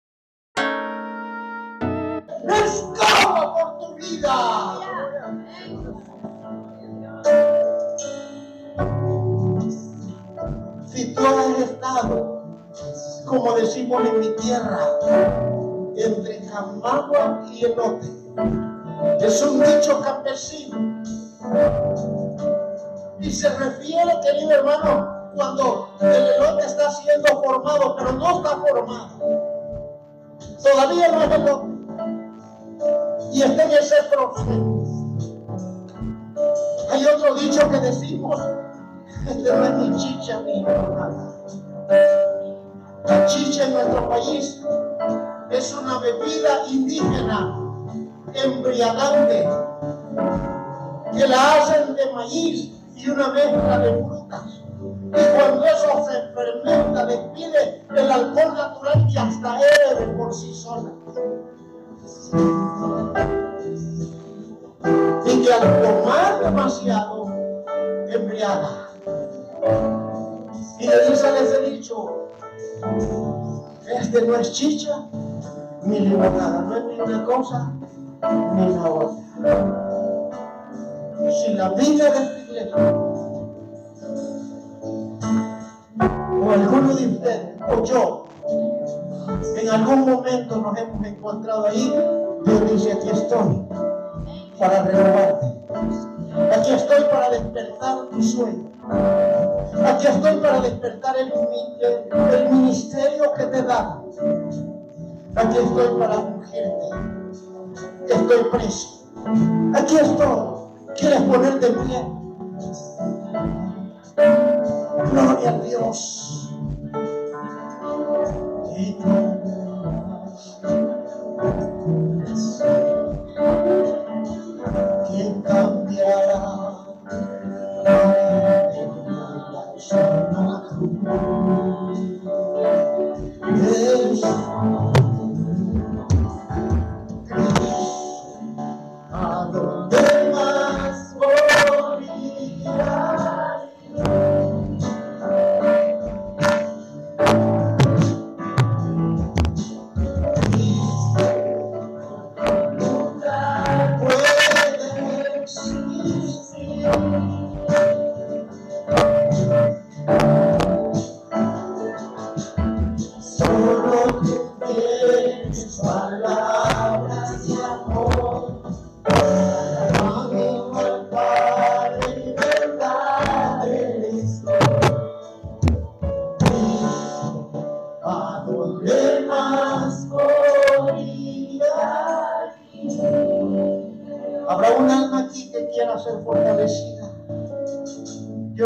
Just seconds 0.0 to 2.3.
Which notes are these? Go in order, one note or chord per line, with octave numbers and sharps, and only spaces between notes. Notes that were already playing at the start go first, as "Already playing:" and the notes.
A3 C#4 D#4 A#4 F5 F#5
F#2 B2 B3 D#4 A4 E5